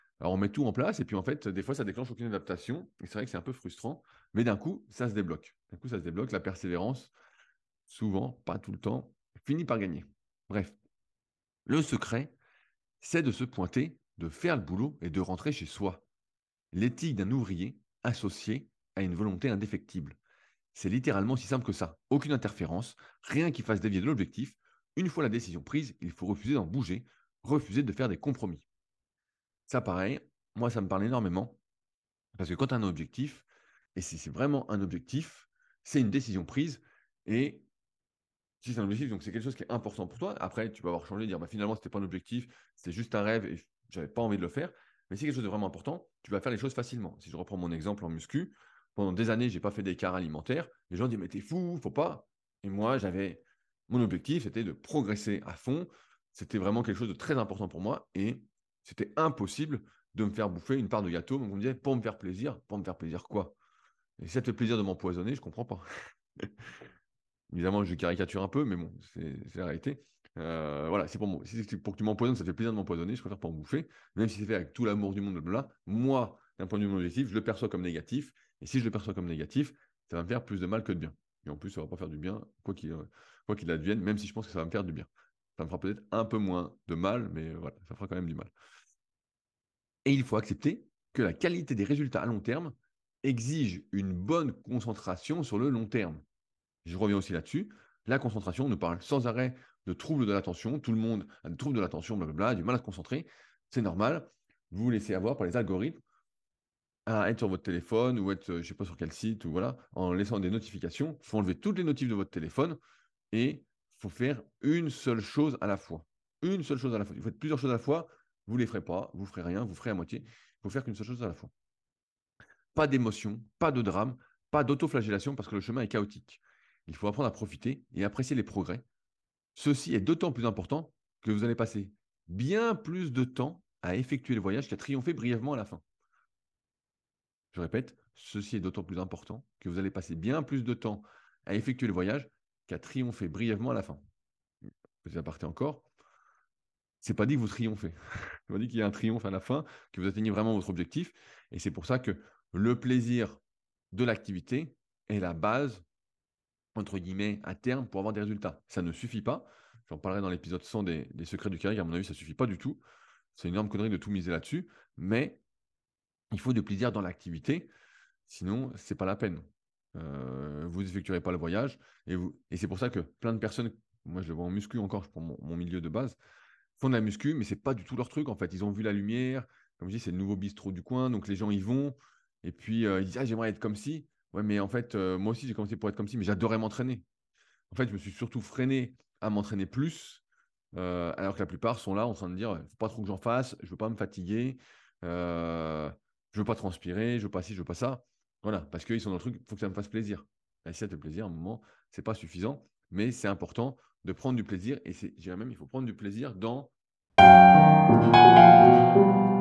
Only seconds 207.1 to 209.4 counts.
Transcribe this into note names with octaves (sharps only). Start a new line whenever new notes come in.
F#2 F5 G5
D#3
A#2
F#5 G#5
F3
F5 G5
B2
G3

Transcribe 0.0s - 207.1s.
Alors on met tout en place et puis en fait, des fois, ça déclenche aucune adaptation. Et c'est vrai que c'est un peu frustrant, mais d'un coup, ça se débloque. D'un coup, ça se débloque. La persévérance, souvent, pas tout le temps, finit par gagner. Bref, le secret, c'est de se pointer, de faire le boulot et de rentrer chez soi l'éthique d'un ouvrier associée à une volonté indéfectible. C'est littéralement aussi simple que ça. Aucune interférence, rien qui fasse dévier de l'objectif. Une fois la décision prise, il faut refuser d'en bouger, refuser de faire des compromis. Ça, pareil, moi, ça me parle énormément. Parce que quand tu as un objectif, et si c'est vraiment un objectif, c'est une décision prise. Et si c'est un objectif, donc c'est quelque chose qui est important pour toi. Après, tu peux avoir changé, dire bah, finalement, ce n'était pas un objectif, c'était juste un rêve et j'avais pas envie de le faire. Mais si quelque chose de vraiment important, tu vas faire les choses facilement. Si je reprends mon exemple en muscu, pendant des années, je n'ai pas fait d'écart alimentaire. Les gens disent mais t'es fou, faut pas. Et moi, j'avais mon objectif, c'était de progresser à fond. C'était vraiment quelque chose de très important pour moi et c'était impossible de me faire bouffer une part de gâteau. Donc on me disait pour me faire plaisir, pour me faire plaisir quoi? Et ça te fait plaisir de m'empoisonner, je comprends pas. Évidemment, je caricature un peu, mais bon, c'est la réalité. Euh, voilà, c'est pour, moi. si pour que tu m'empoisonnes, ça fait plaisir de m'empoisonner, je préfère pas en bouffer, même si c'est fait avec tout l'amour du monde, là, moi, d'un point de vue objectif, je le perçois comme négatif, et si je le perçois comme négatif, ça va me faire plus de mal que de bien. Et en plus, ça va pas faire du bien, quoi qu'il advienne, même si je pense que ça va me faire du bien. Ça me fera peut-être un peu moins de mal, mais voilà, ça fera quand même du mal. Et il faut accepter que la qualité des résultats à long terme exige une bonne concentration sur le long terme. Je reviens aussi là-dessus. La concentration, on nous parle sans arrêt de troubles de l'attention. Tout le monde a des troubles de l'attention, blablabla, du mal à se concentrer. C'est normal. Vous vous laissez avoir par les algorithmes à être sur votre téléphone ou être, je ne sais pas sur quel site, ou voilà, en laissant des notifications. Il faut enlever toutes les notifs de votre téléphone et il faut faire une seule chose à la fois. Une seule chose à la fois. Vous faites plusieurs choses à la fois, vous ne les ferez pas, vous ne ferez rien, vous ferez à moitié. Il faut faire qu'une seule chose à la fois. Pas d'émotion, pas de drame, pas d'autoflagellation parce que le chemin est chaotique. Il faut apprendre à profiter et apprécier les progrès. Ceci est d'autant plus important que vous allez passer bien plus de temps à effectuer le voyage qu'à triompher brièvement à la fin. Je répète, ceci est d'autant plus important que vous allez passer bien plus de temps à effectuer le voyage qu'à triompher brièvement à la fin. Vous aparté encore. C'est pas dit que vous triomphez. C'est pas dit qu'il y a un triomphe à la fin, que vous atteignez vraiment votre objectif. Et c'est pour ça que le plaisir de l'activité est la base entre guillemets, à terme pour avoir des résultats. Ça ne suffit pas. J'en parlerai dans l'épisode 100 des, secrets du carrière. À mon avis, ça ne suffit pas du tout. C'est une énorme connerie de tout miser là-dessus. Mais il faut du plaisir dans l'activité. Sinon, ce n'est pas la peine. Euh, vous n'effectuerez pas le voyage. Et, c'est pour ça que plein de personnes, moi je le vois en muscu encore, prends mon, milieu de base, font de la muscu, mais ce n'est pas du tout leur truc. En fait, ils ont vu la lumière. Comme je dis, c'est le nouveau bistrot du coin. Donc les gens y vont. Et puis, euh, ils disent, ah, j'aimerais être comme si. Ouais, mais en fait, euh, moi aussi, j'ai commencé pour être comme si, mais j'adorais m'entraîner. En fait, je me suis surtout freiné à m'entraîner plus, alors que la plupart sont là en train de dire, faut pas trop que j'en fasse, je veux pas me fatiguer, je veux pas transpirer, je veux pas ci, je veux pas ça. Voilà, parce qu'ils sont dans le truc, il faut que ça me fasse plaisir. Et si ça te plaisir, à un moment, c'est pas suffisant, mais c'est important de prendre du plaisir, et c'est, je dirais même, il faut prendre du plaisir dans